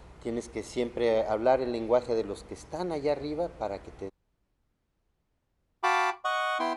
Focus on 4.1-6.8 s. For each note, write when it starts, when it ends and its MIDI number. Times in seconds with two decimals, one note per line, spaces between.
5.83 6.10 66
5.83 6.10 77
5.83 6.10 79
5.83 6.10 81
5.83 6.10 83
5.83 6.10 86
6.25 6.58 75
6.25 6.58 78
6.25 6.58 85
6.60 6.73 59
6.60 6.73 64
6.60 6.73 79
6.60 6.73 84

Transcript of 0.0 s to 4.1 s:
Tienes que siempre hablar el lenguaje de los que están allá arriba para que te